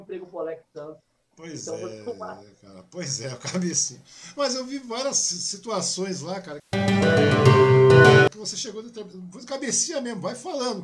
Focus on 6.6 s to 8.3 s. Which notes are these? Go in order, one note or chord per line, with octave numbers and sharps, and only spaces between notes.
G3
G3
E3
D3
C3
C3
E3
D3